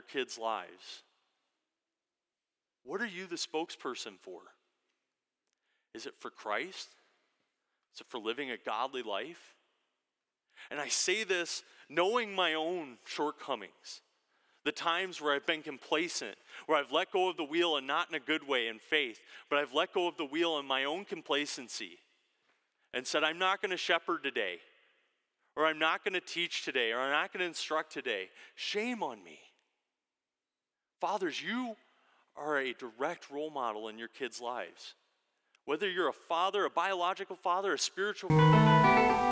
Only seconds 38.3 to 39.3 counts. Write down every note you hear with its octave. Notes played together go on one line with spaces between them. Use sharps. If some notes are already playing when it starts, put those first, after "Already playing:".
Already playing: D#3
B4
A3 A4
B4
B3 G4
A4
B3 G4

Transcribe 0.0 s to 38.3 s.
kids' lives. What are you the spokesperson for? Is it for Christ? Is it for living a godly life? And I say this knowing my own shortcomings, the times where I've been complacent, where I've let go of the wheel and not in a good way in faith, but I've let go of the wheel in my own complacency and said, I'm not going to shepherd today, or I'm not going to teach today, or I'm not going to instruct today. Shame on me. Fathers, you are a direct role model in your kids' lives. Whether you're a father, a biological father, a spiritual